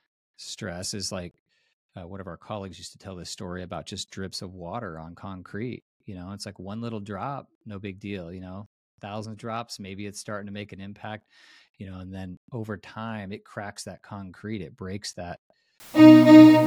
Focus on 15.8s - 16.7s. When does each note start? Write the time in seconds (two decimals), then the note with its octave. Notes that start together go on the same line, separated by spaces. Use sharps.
15.96 B2 D#4
16.26 D#4